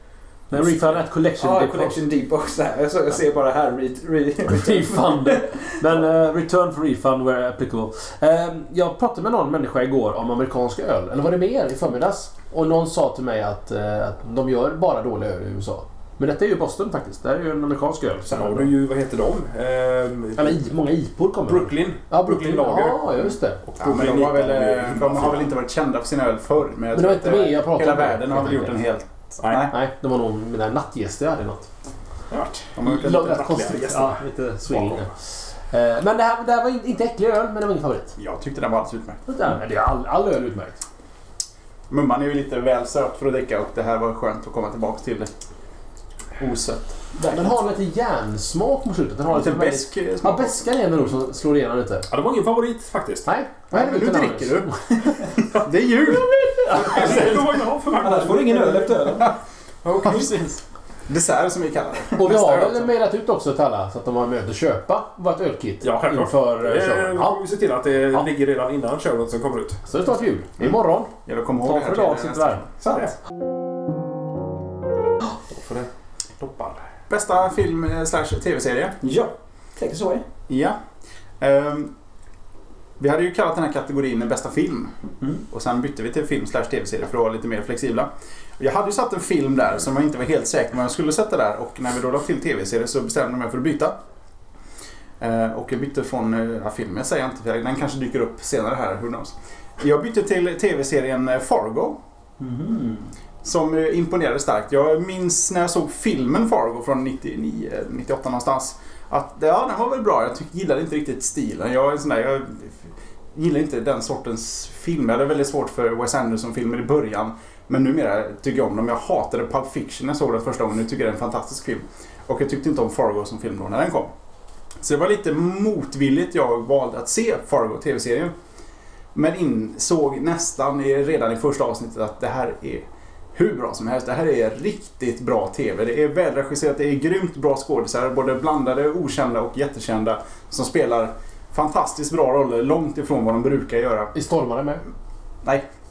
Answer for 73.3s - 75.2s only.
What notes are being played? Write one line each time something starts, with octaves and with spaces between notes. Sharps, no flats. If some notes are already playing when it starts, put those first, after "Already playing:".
Already playing: F3 F#5
C4
D#3
F#2
F#3 C5
A#4
A4
A#4